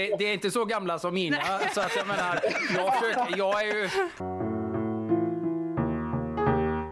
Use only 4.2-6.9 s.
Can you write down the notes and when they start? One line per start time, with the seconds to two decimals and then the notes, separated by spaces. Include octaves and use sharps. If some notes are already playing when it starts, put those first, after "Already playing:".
Already playing: F#2 F#4
4.40 A2
4.74 A2
5.09 E3 F4
5.43 E3
5.77 D#2
6.13 D#2
6.37 G#4
6.46 D#2 G4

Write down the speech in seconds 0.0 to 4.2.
det, det är inte så gamla som mina. Så att jag menar, jag, försöker, jag är ju,